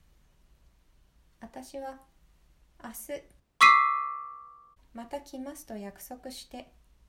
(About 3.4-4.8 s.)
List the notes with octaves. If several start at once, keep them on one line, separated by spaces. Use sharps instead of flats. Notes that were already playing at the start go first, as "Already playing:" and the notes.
C#6 D6 E6 B6 C7 D#7